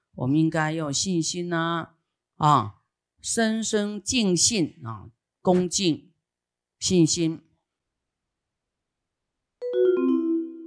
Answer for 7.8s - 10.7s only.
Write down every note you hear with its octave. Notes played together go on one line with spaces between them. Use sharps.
B4
F#4
F4
C4
E4